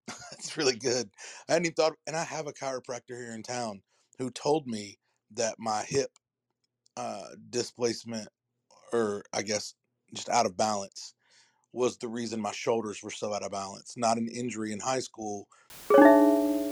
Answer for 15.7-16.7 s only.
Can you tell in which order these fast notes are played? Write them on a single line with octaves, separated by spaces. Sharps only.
G#4 C#5 D4 D#4 E5